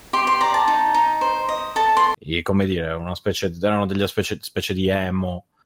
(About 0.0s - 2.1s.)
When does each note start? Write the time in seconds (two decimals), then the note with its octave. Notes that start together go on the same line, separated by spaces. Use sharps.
0.13 G4 C6
0.27 C6
0.41 D5 A#5
0.54 A5
0.68 D#4
0.94 D#4
1.21 C5
1.49 D#5
1.76 A4 A5
1.97 C6